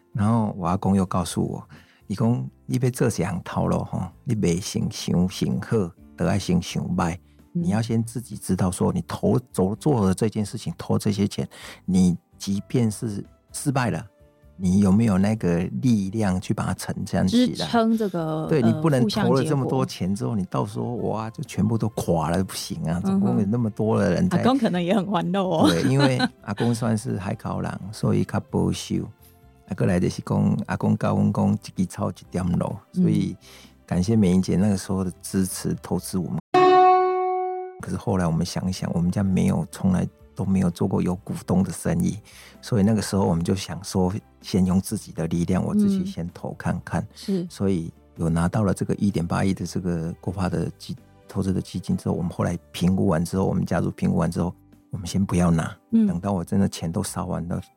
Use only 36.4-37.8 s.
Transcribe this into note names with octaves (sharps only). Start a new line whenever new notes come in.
F#4